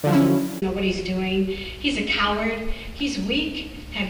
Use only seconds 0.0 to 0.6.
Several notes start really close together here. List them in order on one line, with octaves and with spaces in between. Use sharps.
D3 F3 F#3 E4 C#4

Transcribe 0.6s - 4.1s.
know what he's doing. He's a coward, he's weak. Have